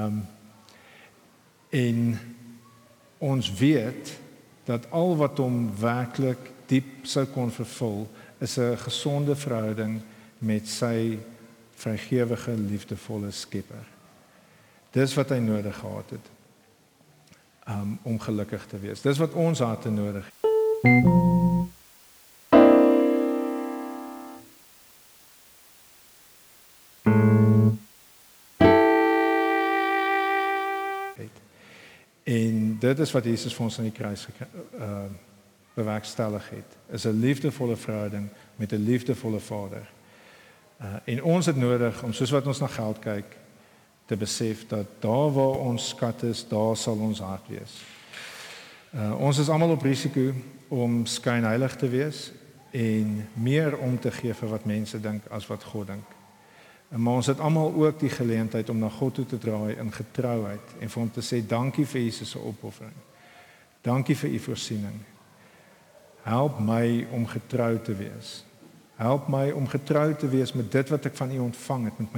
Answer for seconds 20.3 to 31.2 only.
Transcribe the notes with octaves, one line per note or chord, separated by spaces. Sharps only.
A4
B2 B3 C7
B1 F3 A#5
A#3 C4 D4 E4 D#5
A2 G#3 A4
E4 G4 A4